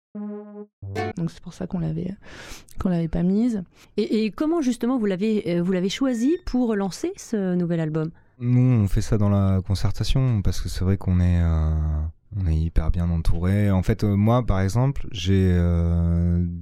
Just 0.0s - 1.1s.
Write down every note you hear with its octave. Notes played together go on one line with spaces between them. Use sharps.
G#3
G2
A3 F4 F#4